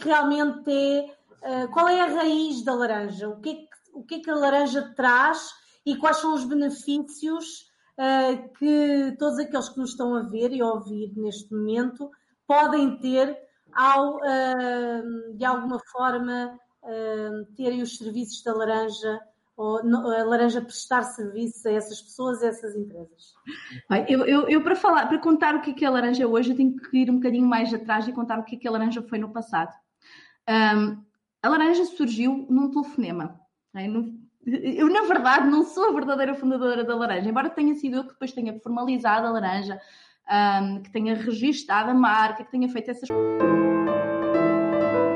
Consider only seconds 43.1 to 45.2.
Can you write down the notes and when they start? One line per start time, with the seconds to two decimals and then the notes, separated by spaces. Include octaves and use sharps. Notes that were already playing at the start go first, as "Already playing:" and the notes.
Already playing: A2 A4
43.40 E3 G#3 C5
43.87 A2 D5
44.22 D5
44.34 E3 G#3 E5
44.73 D5
44.81 A2 E5
44.94 B4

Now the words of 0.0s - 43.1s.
realmente é, uh, qual é a raiz da laranja, o que é que, o que, é que a laranja traz e quais são os benefícios uh, que todos aqueles que nos estão a ver e a ouvir neste momento podem ter ao, uh, de alguma forma, uh, terem os serviços da laranja ou a laranja prestar serviço a essas pessoas, a essas empresas? Eu, eu, eu, para falar, para contar o que é, que é a laranja hoje, eu tenho que ir um bocadinho mais atrás e contar o que é a laranja foi no passado. Um, a laranja surgiu num telefonema. É? No, eu, na verdade, não sou a verdadeira fundadora da Laranja, embora tenha sido eu que depois tenha formalizado a Laranja, um, que tenha registado a marca, que tenha feito essas